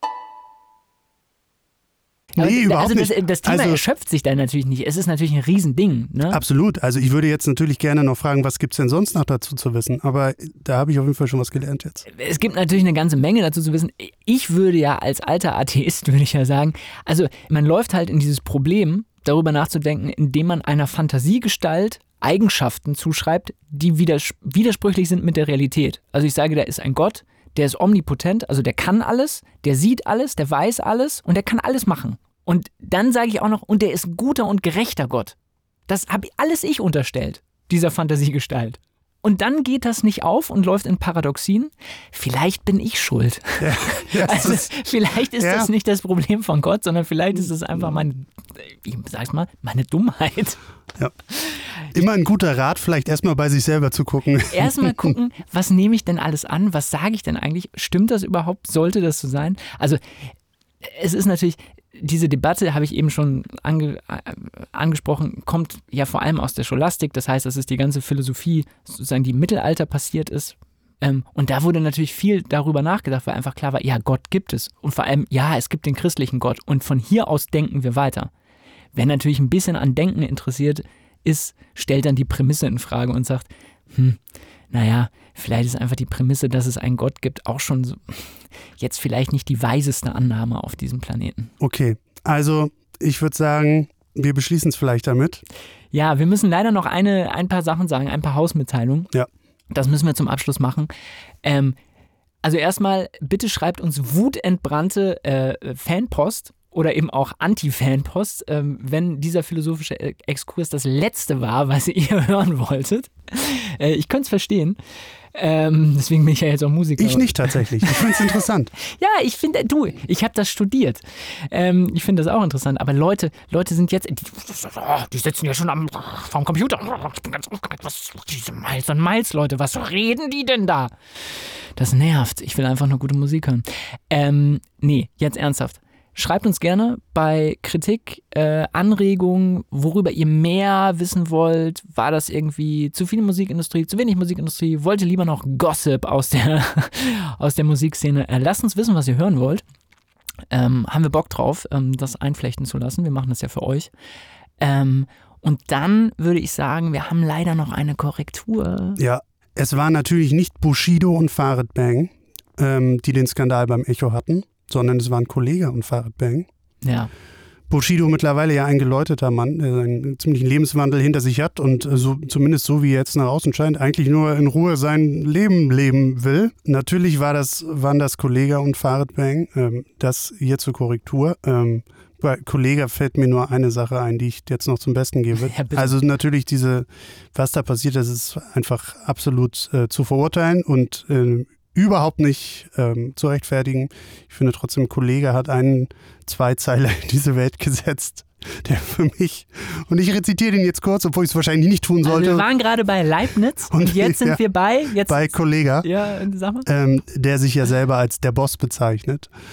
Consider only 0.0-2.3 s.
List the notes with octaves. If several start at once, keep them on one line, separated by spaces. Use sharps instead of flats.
A5 B5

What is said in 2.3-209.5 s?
Nee, Aber überhaupt also das, nicht. das Thema Also- erschöpft sich dann natürlich nicht. Es ist natürlich ein Riesending. Ne? Absolut. Also ich würde jetzt natürlich gerne noch fragen, was gibt's denn sonst noch dazu zu wissen? Aber da habe ich auf jeden Fall schon was gelernt jetzt. es gibt natürlich eine ganze Menge dazu zu wissen. Ich würde ja als alter Atheist, würde ich ja sagen, also man läuft halt in dieses Problem, darüber nachzudenken, indem man einer Fantasiegestalt Eigenschaften zuschreibt, die widers widersprüchlich sind mit der Realität. Also ich sage, da ist ein Gott, der ist omnipotent, also der kann alles, der sieht alles, der weiß alles und der kann alles machen. Und dann sage ich auch noch, und der ist ein guter und gerechter Gott. Das habe alles ich unterstellt, dieser Fantasiegestalt. Und dann geht das nicht auf und läuft in Paradoxien. Vielleicht bin ich schuld. Ja, Also ist- vielleicht ist ja. das nicht das Problem von Gott, sondern vielleicht ist es einfach meine, ich sag's mal, meine Dummheit. ja. Immer ein guter Rat, vielleicht erstmal bei sich selber zu gucken. Erstmal gucken, was nehme ich denn alles an? Was sage ich denn eigentlich? Stimmt das überhaupt? Sollte das so sein? Also, es ist natürlich, diese Debatte, habe ich eben schon ange, äh, angesprochen, kommt ja vor allem aus der Scholastik. Das heißt, das ist die ganze Philosophie, sozusagen, die im Mittelalter passiert ist. Ähm, und da wurde natürlich viel darüber nachgedacht, weil einfach klar war, ja, Gott gibt es. Und vor allem, ja, es gibt den christlichen Gott. Und von hier aus denken wir weiter. Wer natürlich ein bisschen an Denken interessiert ist, stellt dann die Prämisse in Frage und sagt, hm, naja, vielleicht ist einfach die Prämisse, dass es einen Gott gibt, auch schon so, jetzt vielleicht nicht die weiseste Annahme auf diesem Planeten. Okay, also ich würde sagen, wir beschließen es vielleicht damit. Ja, wir müssen leider noch eine, ein paar Sachen sagen, ein paar Hausmitteilungen. Ja. Das müssen wir zum Abschluss machen. Ähm, also erstmal, bitte schreibt uns wutentbrannte äh, Fanpost oder eben auch Anti-Fanpost, ähm, wenn dieser philosophische Exkurs das letzte war, was ihr hören wolltet. Äh, ich könnte es verstehen. Ähm, deswegen bin ich ja jetzt auch Musiker. Ich nicht tatsächlich. Ich finde es interessant. Ja, ich finde, du, ich habe das studiert. Ähm, ich finde das auch interessant. Aber Leute, Leute sind jetzt, die, die sitzen ja schon am vom Computer. Ich bin ganz aufgeregt. Was diese Miles und Miles, Leute, was reden die denn da? Das nervt. Ich will einfach nur gute Musik hören. Ähm, nee, jetzt ernsthaft. Schreibt uns gerne bei Kritik, äh, Anregungen, worüber ihr mehr wissen wollt. War das irgendwie zu viel Musikindustrie, zu wenig Musikindustrie? Wollt ihr lieber noch Gossip aus der, aus der Musikszene? Äh, lasst uns wissen, was ihr hören wollt. Ähm, haben wir Bock drauf, ähm, das einflechten zu lassen. Wir machen das ja für euch. Ähm, und dann würde ich sagen, wir haben leider noch eine Korrektur. Ja, es war natürlich nicht Bushido und Farid Bang, ähm, die den Skandal beim Echo hatten, sondern es waren Kollege und Farid Bang. Ja. Bushido mittlerweile ja ein geläuterter Mann, der einen ziemlichen Lebenswandel hinter sich hat und äh, so, zumindest so wie er jetzt nach außen scheint, eigentlich nur in Ruhe sein Leben leben will. Natürlich war das, waren das Kollega und Farid Bang. Ähm, das hier zur Korrektur. Ähm, bei Kollega fällt mir nur eine Sache ein, die ich jetzt noch zum Besten gebe. Ja, also natürlich diese, was da passiert, das ist einfach absolut äh, zu verurteilen und äh, überhaupt nicht ähm, zu rechtfertigen. Ich finde trotzdem, Kollege hat einen Zweizeiler in diese Welt gesetzt, der für mich, und ich rezitiere den jetzt kurz, obwohl ich es wahrscheinlich nicht tun Also sollte, wir waren gerade bei Leibniz und, Und jetzt sind ja, wir bei, jetzt, bei Kollega, ja, sag mal. ähm, der sich ja selber als der Boss bezeichnet.